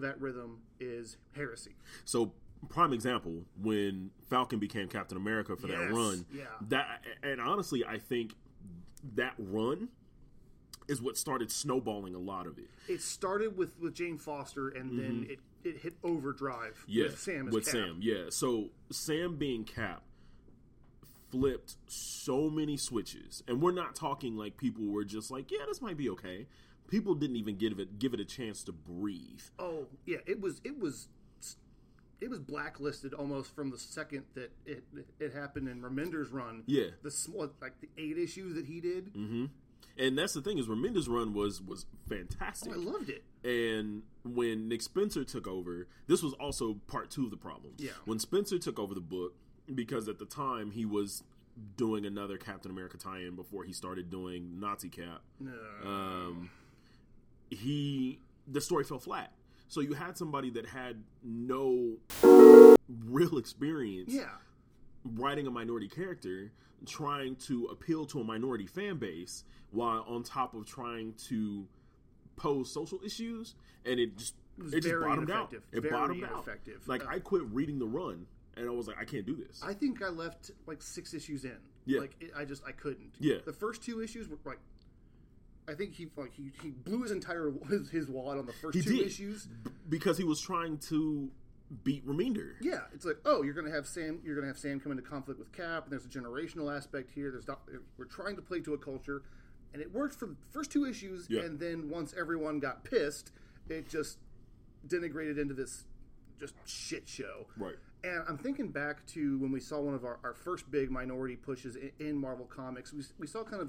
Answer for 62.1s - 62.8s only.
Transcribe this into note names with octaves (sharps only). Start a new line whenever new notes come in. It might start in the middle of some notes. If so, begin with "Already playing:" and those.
B3 D4 F#4 A#4
A4
A#4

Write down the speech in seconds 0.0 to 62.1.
that rhythm is heresy. So prime example when Falcon became Captain America for that run. yeah. That and honestly, I think that run is what started snowballing a lot of it. It started with, with Jane Foster, and then it, it hit overdrive Mm-hmm. Yeah, with Sam as with Cap. Sam. Yeah. So Sam being Cap flipped so many switches, and we're not talking like people were just like, yeah, this might be okay. People didn't even give it give it a chance to breathe. Oh yeah, it was it was it was blacklisted almost from the second that it it happened in Remender's run. Yeah. the small like the eight issues that he did. Mm-hmm. And that's the thing is Remender's run was was fantastic. I loved it. And when Nick Spencer took over, this was also part two of the problem. Yeah. When Spencer took over the book, because at the time he was doing another Captain America tie-in before he started doing Nazi Cap. Um, he the story fell flat. So you had somebody that had no